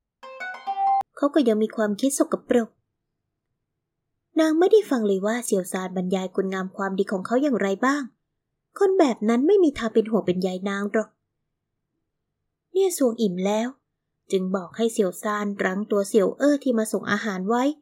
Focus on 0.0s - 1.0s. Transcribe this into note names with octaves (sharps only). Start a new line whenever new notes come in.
C5
F#5
C6
G4
C6